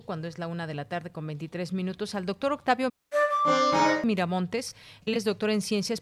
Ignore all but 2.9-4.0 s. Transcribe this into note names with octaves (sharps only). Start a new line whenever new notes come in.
D5
D6
C4 D4
G#2 D3 D#4 G#5
D#5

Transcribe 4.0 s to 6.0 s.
Miramontes. Él es doctor en ciencias